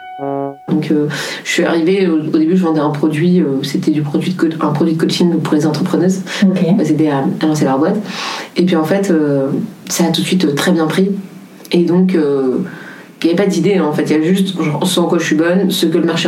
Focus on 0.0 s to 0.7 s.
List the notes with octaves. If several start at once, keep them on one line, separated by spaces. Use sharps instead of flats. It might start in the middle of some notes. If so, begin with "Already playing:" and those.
Already playing: F#5
C#3